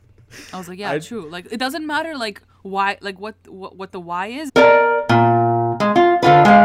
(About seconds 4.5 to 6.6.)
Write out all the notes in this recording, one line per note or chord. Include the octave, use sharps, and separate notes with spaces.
A#4 D5 A#5
A#2
G#3
F4
D3 F4 B4
G#3 F5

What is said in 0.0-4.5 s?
I was like, yeah, I- true. Like it doesn't matter like why like what what what the why is.